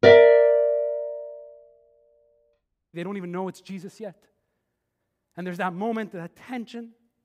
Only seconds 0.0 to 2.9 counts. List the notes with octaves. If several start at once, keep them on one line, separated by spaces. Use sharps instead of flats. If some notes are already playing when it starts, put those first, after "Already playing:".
A#4 D5 E5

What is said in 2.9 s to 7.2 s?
They don't even know it's Jesus yet. And there's that moment, that tension,